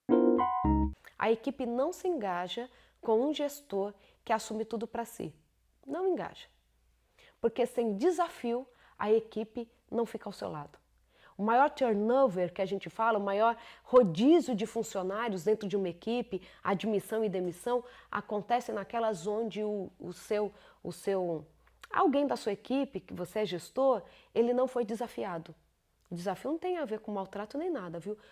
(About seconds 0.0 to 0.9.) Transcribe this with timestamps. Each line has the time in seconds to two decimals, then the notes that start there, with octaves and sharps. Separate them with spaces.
0.09 B3 D4 E4 F4 A#4 C5
0.38 F#5 B5 C6
0.64 C#2 G#3 D#4 A#5